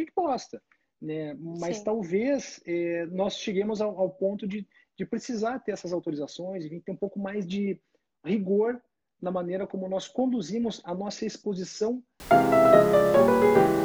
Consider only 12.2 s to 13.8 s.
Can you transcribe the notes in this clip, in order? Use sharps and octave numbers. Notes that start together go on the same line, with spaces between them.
C3 E3 G#3 F5
E5
E5
C#3 F3 G#3 D#5
D5
A#2 G3 C#5
B4
G#4
C#3 E3 G#3 G4